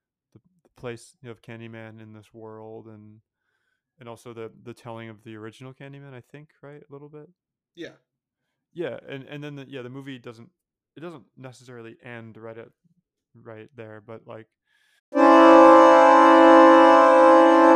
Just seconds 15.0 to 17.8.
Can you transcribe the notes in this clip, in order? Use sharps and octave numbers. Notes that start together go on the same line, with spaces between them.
C#4 D4 E4 C5 D5